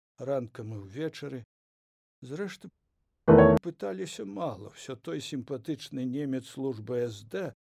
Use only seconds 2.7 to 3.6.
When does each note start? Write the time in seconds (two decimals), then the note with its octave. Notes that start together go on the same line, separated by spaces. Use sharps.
3.28 E2 D#3 A3 B4
3.38 C#5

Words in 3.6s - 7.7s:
пыталіся мала все той сімпатычны немец службы сд